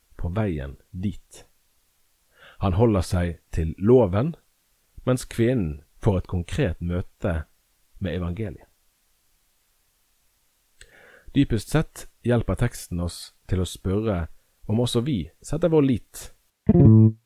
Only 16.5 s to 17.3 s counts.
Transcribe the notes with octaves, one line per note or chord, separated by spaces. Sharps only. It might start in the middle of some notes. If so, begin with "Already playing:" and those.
A3
F3
C#3
A2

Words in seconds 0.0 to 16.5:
på veien dit. Han holder seg til loven, mens kvinnen får et konkret møte med evangeliet. Dypest sett hjelper teksten oss til å spørre om også vi setter vår lit